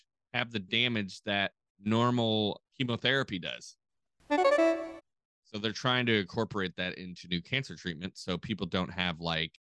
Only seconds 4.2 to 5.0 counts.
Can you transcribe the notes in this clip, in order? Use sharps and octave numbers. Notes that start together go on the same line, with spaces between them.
D4
F#4
C#5
D5
E4